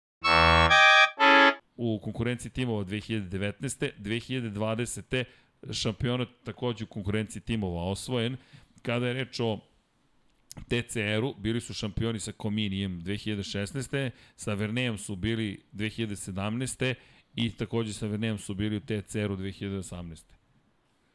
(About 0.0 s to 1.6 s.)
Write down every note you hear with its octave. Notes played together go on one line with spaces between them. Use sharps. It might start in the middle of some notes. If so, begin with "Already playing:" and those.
E2 C#6 E6
D#5 G5 D6 G#6
C#4 E4 G#4 A4